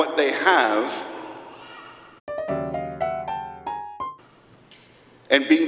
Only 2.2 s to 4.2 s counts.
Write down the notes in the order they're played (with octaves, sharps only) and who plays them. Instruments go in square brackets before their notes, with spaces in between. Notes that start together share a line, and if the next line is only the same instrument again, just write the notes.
[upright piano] D5
D#5
D#2 C#3 F#3 D5 E5
D#5 F5
E5 F#5
G5 A5
G#5 A#5
C6